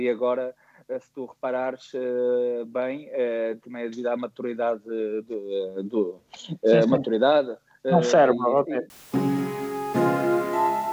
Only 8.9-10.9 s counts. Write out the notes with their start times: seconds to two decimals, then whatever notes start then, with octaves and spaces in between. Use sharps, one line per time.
9.14 C#3 F#3 G#3 G#4
9.94 C#3 F3 G#3 B3 F4
10.53 E5 A5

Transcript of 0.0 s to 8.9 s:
E agora, eh, se tu reparares uh, bem, uh, também é devido à maturidade do, do uh, maturidade. Não serve,